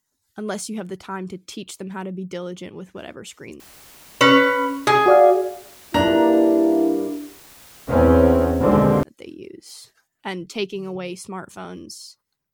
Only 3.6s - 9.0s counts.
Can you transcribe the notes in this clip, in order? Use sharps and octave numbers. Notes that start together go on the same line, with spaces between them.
C#4 B4
G#4
F#4 D5 F5
G2 G3 A#3 D4 E4 A#5
E2 C4 C#4
D#2 B2 D3 G#3 C4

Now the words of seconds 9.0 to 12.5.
that they use and taking away smartphones